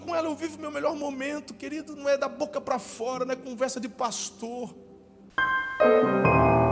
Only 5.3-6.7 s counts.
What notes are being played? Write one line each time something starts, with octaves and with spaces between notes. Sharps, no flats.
C6 G6
B3 A4 C5 D#5
C3 G3
D#1 E3 C6 D#7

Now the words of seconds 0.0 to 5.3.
com ela eu vivo meu melhor momento, querido, não é da boca para fora, não é conversa de pastor.